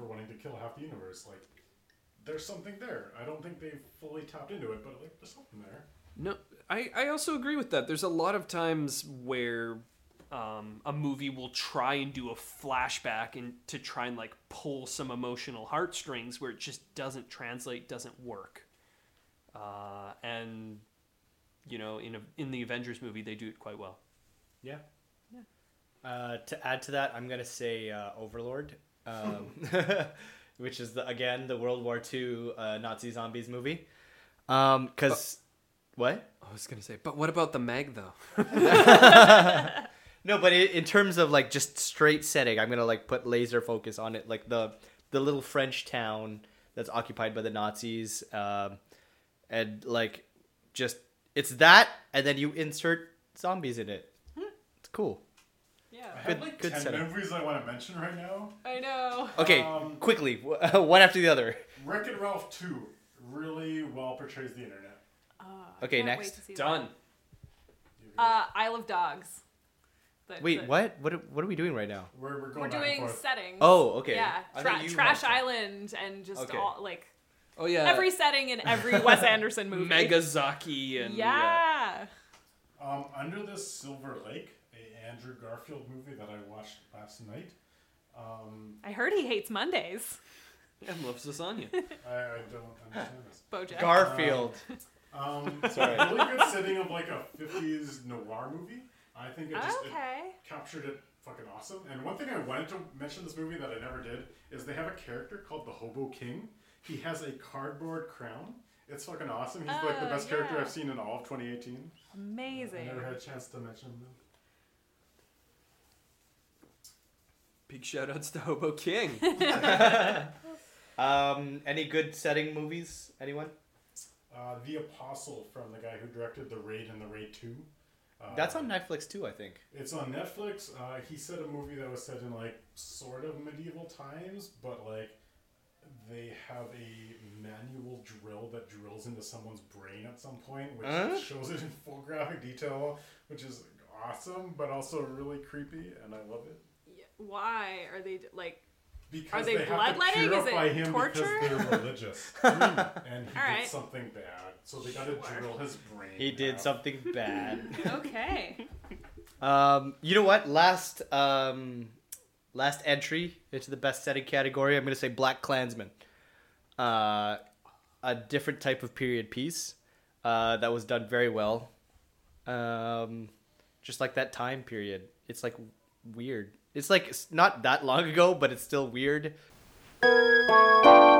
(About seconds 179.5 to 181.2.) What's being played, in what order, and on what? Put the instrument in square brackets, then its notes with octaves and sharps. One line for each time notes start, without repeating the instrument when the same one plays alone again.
[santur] B3 [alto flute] A#4 [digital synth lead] G#6
[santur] A3 [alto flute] C#6
[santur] B3 D4 F4 [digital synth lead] G5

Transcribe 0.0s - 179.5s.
wanting to kill half the universe. Like there's something there. I don't think they've fully tapped into it, but like there's something there. No, I, I also agree with that. There's a lot of times where um, a movie will try and do a flashback and to try and like pull some emotional heartstrings where it just doesn't translate, doesn't work. Uh, and you know, in a, in the Avengers movie, they do it quite well. Yeah. Yeah. Uh, to add to that, I'm gonna say uh, Overlord, um, which is the, again the World War II uh, Nazi zombies movie. Um, cause what? I was gonna say, but what about the Meg though? No, but i in terms of like just straight setting, I'm gonna like put laser focus on it, like the the little French town that's occupied by the Nazis, um, and like just it's that, and then you insert zombies in it. It's cool. Yeah. I Good- have like good ten setup. movies I want to mention right now. I know. Okay, Um, quickly, one after the other. Wreck It Ralph two really well portrays the internet. Uh, Okay, can't next. To see Done. Uh, Isle of Dogs. The- Wait, the- what? What? are- What are we doing right now? We're, we're going We're back and doing forth. settings. Oh, okay. Yeah, I Tra- you Trash had- Island and just Okay. all like Oh yeah. every setting in every Wes Anderson movie. Megasaki and Yeah. Um, Under the Silver Lake, a Andrew Garfield movie that I watched last night. Um, I heard he hates Mondays. and loves lasagna. I, I don't understand this. Bojack. Garfield. Um, Sorry. really good setting of like a 50s noir movie. I think it just it captured it fucking awesome. And one thing I wanted to mention this movie that I never did is they have a character called the Hobo King. He has a cardboard crown. It's fucking awesome. He's like the Oh, best character. I've seen in all of 2018. Amazing. I never had a chance to mention him. Big shout outs to Hobo King. Um, any good setting movies? Anyone? Uh, the Apostle from the guy who directed The Raid and The Raid 2. Uh, That's on Netflix too, I think. It's on Netflix. Uh, he said a movie that was set in like sort of medieval times, but like they have a manual drill that drills into someone's brain at some point, which Huh? shows it in full graphic detail, which is awesome, but also really creepy, and I love it. Yeah, Why are they like? Because they have to bloodletting? Is it purify him torture? because they're religious, and he All right. did something bad, so they got to Sure. drill his brain. He did out. something bad. Okay. Um, you know what? Last um, last entry into the best setting category. I'm gonna say Black Klansman. Uh, a different type of period piece uh, that was done very well. Um, just like that time period. It's like weird. It's like it's not that long ago, but it's still weird